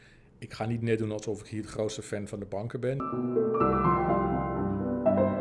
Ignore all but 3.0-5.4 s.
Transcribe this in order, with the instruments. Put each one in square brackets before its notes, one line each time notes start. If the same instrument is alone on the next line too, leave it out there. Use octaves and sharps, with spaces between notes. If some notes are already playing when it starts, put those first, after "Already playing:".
Already playing: [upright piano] C4 D6 E6
B2
A3
D6
C2 E6
D6
F3 C6
G5
C2 F5
C3
G2
B3
G2 E5
C5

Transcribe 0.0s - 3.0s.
ik ga niet net doen alsof ik hier de grootste fan van de banken ben,